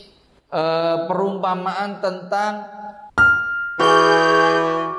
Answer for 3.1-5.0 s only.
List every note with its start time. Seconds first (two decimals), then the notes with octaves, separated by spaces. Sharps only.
3.18 F6
3.79 E3 F#4 G#4 D5 G6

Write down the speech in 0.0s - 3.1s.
uh, perumpamaan tentang